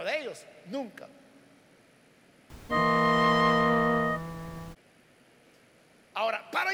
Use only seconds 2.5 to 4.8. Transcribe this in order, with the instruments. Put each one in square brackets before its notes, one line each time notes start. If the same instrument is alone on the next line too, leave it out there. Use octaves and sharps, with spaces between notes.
[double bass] E3 [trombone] A#3 [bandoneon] D#5 [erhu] C6